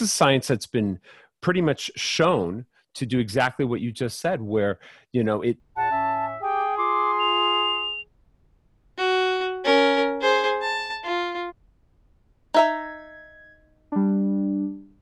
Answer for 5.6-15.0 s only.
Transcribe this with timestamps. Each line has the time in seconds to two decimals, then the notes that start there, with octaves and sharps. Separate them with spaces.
5.77 E2 A#2 F#5 A5
5.91 A2 C#4 E5
6.42 G4 G#4 G5
6.78 F4 C6 D6
7.19 F7
8.98 F#4
9.65 C#4 A#4
10.21 G#4 C5
10.62 A5
11.03 F4
12.54 D#4 E5 A#5 G#6
13.92 G3 D4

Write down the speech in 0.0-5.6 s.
is science that's been pretty much shown to do exactly what you just said where you know it,